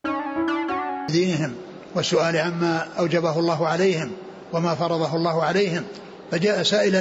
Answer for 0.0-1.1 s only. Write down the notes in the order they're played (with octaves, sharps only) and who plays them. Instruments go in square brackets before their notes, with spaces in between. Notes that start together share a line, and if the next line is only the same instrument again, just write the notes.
[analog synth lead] C#4 [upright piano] D#4
[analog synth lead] D4
C#4
[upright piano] E4
[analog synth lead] D4
[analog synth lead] C#4 [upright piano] F#4
[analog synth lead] D4
C#4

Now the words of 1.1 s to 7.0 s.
دينهم والسؤال عما أوجبه الله عليهم وما فرضه الله عليهم. فجاء سائلا